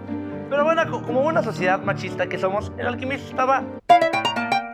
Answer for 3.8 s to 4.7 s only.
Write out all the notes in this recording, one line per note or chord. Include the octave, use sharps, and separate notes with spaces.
E4 F5
E5
A2 G5
A#5
A#3 A5
G5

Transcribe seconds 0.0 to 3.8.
Pero bueno, como una sociedad machista que somos, el alquimista estaba